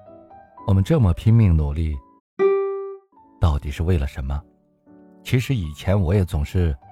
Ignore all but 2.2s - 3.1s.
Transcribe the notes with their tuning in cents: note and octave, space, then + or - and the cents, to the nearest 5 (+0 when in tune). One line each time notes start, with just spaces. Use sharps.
G4 +0